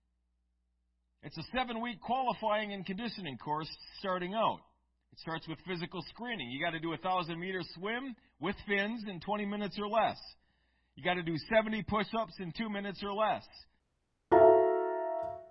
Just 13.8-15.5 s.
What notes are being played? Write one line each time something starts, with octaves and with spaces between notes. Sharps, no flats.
E4 F#4 A4 E5 F5 A#5